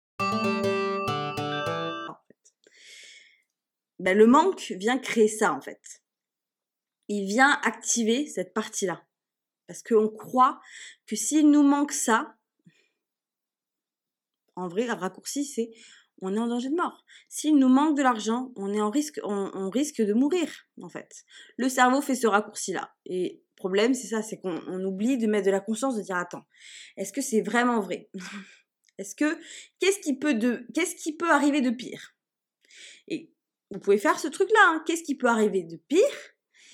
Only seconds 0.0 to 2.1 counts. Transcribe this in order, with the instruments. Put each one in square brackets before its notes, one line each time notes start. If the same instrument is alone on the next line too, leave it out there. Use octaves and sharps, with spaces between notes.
[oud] G3 [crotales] D6
[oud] A3
G3
G3
[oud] D3 [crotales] E6
[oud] D3
[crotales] G6
[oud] E3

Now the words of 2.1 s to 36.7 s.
en. Ben, le manque vient créer ça en fait il vient activer cette partie-là. Parce qu'on croit que s'il nous manque ça, en vrai, le raccourci, c'est on est en danger de mort. S'il nous manque de l'argent, on est en risque, on, risque de mourir, en fait. Le cerveau fait ce raccourci-là. Et le problème, c'est ça, c'est qu'on oublie de mettre de la conscience, de dire, attends, est-ce que c'est vraiment vrai? Est-ce que, qu'est-ce qui peut de, qu'est-ce qui peut arriver de pire? Et vous pouvez faire ce truc-là, hein. qu'est-ce qui peut arriver de pire?